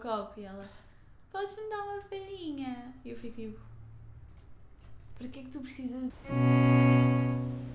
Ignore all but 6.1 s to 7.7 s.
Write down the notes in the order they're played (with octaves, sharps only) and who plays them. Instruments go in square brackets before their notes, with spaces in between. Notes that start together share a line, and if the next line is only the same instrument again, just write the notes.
[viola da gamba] B2 C#4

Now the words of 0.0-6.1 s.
copo e ela, podes-me dar uma palhinha? E eu fico tipo, porquê é que tu precisas